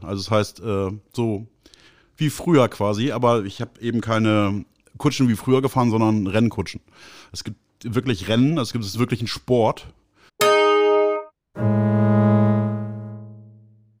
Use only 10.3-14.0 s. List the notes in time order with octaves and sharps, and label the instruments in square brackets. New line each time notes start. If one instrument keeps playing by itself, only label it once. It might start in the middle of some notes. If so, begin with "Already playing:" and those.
[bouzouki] D#4 [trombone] G#4
[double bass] A2 G#3